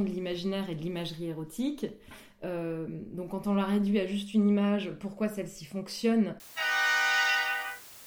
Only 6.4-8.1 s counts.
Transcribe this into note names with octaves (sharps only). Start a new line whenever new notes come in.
D#4 G4 B4 F#5 G5 A#5